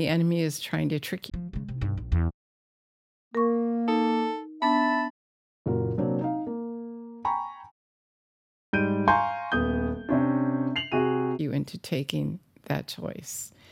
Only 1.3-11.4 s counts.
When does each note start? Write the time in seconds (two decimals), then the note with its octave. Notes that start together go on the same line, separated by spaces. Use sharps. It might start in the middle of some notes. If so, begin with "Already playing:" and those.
1.34 F3
1.53 C#3 G#3
1.68 C3
1.81 B1 G2
1.97 A#1
2.12 E2
3.35 A#3 A#4 C#6
3.88 D#4 A4
4.62 B3 D4 E5 A5 B5
5.66 F#1 A#2 F#4 A#4
5.98 C3 F#3 A#3 C4 D4
6.21 D#4 F5
6.47 A#3
7.25 G5 G#5 A#5 B5 C#6
8.73 G#2 G3 G6 D7 D#7
9.08 F5 G#5 A#5 C6 C#6 G6
9.52 D#1 B3 D#6 G6
10.09 C3 C#4 D4
10.76 C7 F7 F#7
10.92 C3 F#4 G#4 D#7